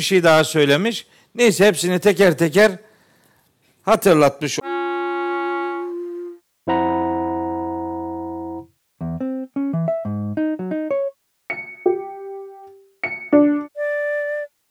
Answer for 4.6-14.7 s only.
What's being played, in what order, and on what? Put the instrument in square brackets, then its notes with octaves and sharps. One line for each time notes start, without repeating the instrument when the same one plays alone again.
[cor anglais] C#4 [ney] F4
[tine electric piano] F2 E4 C5 F#5 A#5 B5
[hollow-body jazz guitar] E2
C4
C#4
E3
E5
G#2
D#4
F#3
D#4
C#5
[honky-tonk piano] C#7
G4
C#7
D4
[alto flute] D5